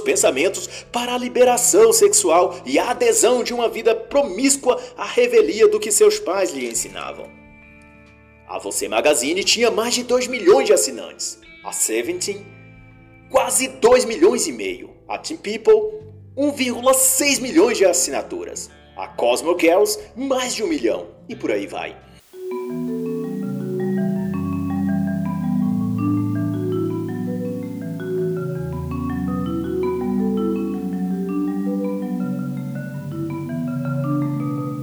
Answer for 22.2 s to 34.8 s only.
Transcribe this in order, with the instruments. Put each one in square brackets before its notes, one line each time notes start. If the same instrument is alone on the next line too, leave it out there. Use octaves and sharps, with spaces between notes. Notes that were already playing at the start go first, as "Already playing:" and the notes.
[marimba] F#4
B3
E3
A4
C#4
G3
C#3
F#4
G3
E3
F#2
C#4
C#4
G3
E3
E3
B3
G3
A2
A2
D4
A3
E3
F#4
E4
B3
F#3
B4
C#4
A3
E3
F#4
E3
C#3
E2
B3
C#4
F#3
B2
E4
F#4
B3
G3
A4
E4
C#4
F#3
F#3
G4
D4
G3
B4
B3
F#3
C#3
C#3
A3
D3
G2
E4
B3
E3
C#3
C#3
D4
A3
B2
B2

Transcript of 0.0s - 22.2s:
pensamentos para a liberação sexual e a adesão de uma vida promíscua à revelia do que seus pais lhe ensinavam. A Você Magazine tinha mais de 2 milhões de assinantes. A Seventeen, quase 2 milhões e meio. A Teen People, 1,6 milhões de assinaturas. A Cosmo Girls, mais de um milhão. E por aí vai.